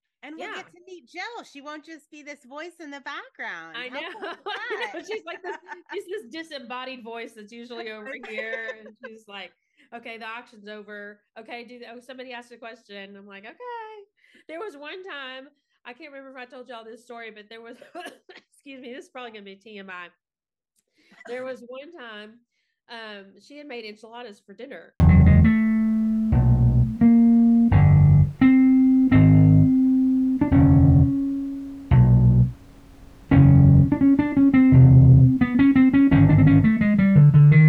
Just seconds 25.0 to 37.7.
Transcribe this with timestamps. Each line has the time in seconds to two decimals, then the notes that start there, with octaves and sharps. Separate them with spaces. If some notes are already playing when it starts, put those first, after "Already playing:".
Already playing: F#1 E2 C3
25.09 F#3
25.26 G#3
25.44 A3
26.32 B1 A#2
27.01 A#3
27.71 G1 F2 D3
28.41 C4
29.11 G#1 G#2 C4
30.41 D4
30.51 F1 D#2 D3 C#4
31.91 B1 A#2
33.31 F#1 E2 C#3 C#4
33.92 D4
34.01 C#4
34.19 D4
34.37 C#4
34.54 C4
34.72 E1 D2 C3
35.41 B3
35.59 C#4
35.76 C4
35.94 C#4
36.11 G#1 G2 D3 C#4
36.29 D4
36.38 C4
36.47 C#4
36.64 A3
36.81 G#3
36.99 G3
37.16 D3
37.34 D3
37.51 D#3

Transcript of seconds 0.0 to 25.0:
And we'll Yeah. get to meet Jill. She won't just be this voice in the background. I know. cool I know. She's like this, she's this disembodied voice that's usually over here. And she's like, okay, the auction's over. Okay, do the, oh, somebody asked a question. I'm like, okay. There was one time, I can't remember if I told y'all this story, but there was, excuse me, this is probably going to be TMI. There was one time um she had made enchiladas for dinner.